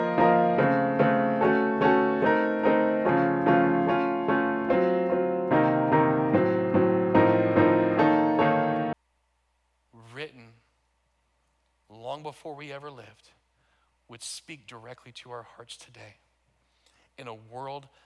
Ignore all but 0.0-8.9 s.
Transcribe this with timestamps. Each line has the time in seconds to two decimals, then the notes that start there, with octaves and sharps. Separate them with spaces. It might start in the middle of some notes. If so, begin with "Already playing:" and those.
Already playing: F3 A#3 F4 A#4 D#5
0.18 F3 A#3 F4 A#4 D#5
0.58 C#3 A3 C4
0.99 C#3 A3 C4
1.41 A3 C#4 F#4 A4
1.81 A3 C#4 F#4 A4
2.22 A3 C4 D#4 A#4
2.63 A3 C4 D#4 A#4
3.05 C#3 F3 A3 C#4 F4
3.46 C#3 F3 A3 C#4 F4
3.87 A3 C#4 F4
4.28 A3 C#4 F4
4.69 F#3 C4 F4
5.10 F#3 C4 F4
5.51 C3 D#3 A#3 D#4 A#4
5.92 C3 D#3 A#3 D#4 A#4
6.33 A2 F#3 C4
6.74 A2 F#3 C4
7.15 A2 F3 C4 D#4 A#4
7.56 A2 F3 C4 D#4 A#4
7.97 D#3 A#3 D#4 A4 C#5
8.39 D#3 A#3 D#4 A4 C#5